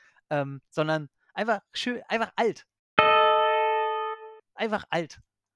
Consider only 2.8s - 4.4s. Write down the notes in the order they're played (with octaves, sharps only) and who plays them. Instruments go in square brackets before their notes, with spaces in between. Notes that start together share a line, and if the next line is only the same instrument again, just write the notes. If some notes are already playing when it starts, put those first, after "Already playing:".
[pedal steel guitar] A4 D#5